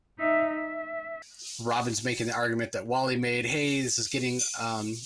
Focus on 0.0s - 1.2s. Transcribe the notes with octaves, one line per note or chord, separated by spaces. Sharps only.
D#4 E5
E5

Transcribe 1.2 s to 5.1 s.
Robin's making the argument that Wally made, hey, this is getting um,